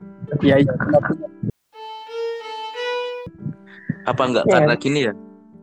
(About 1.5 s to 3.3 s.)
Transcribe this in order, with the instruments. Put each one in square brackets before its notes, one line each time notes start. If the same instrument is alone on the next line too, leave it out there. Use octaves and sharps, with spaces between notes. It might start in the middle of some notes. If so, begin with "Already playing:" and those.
[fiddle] A4
A#4
A4
B4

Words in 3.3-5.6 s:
Apa enggak Iya. karena gini ya?